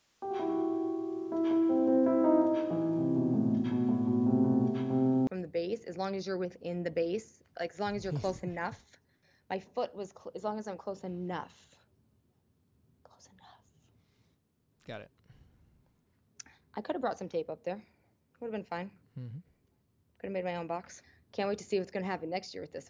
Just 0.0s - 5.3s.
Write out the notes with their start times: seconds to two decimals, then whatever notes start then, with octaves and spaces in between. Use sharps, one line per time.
0.22 G4
0.31 F#4
0.39 E4
0.49 F#4
1.32 E4
1.51 E4
1.69 C4
1.87 C4
2.06 E4
2.24 D#4
2.42 D#4
2.70 E3
2.97 C3
3.16 B2
3.34 A2
3.53 B2
3.71 B2
3.89 A2
4.07 B2
4.26 C3
4.44 B2
4.62 C3
4.90 C3